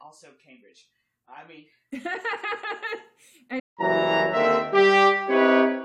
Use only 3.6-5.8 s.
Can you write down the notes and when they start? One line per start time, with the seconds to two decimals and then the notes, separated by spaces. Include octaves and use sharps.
3.80 F#1 C2 E3 F#3 A#5
4.33 D#2 D3 D#3 A#3 C4 E5
4.74 G3 G4
5.29 C4 D#4 E4 G4 B4 C#5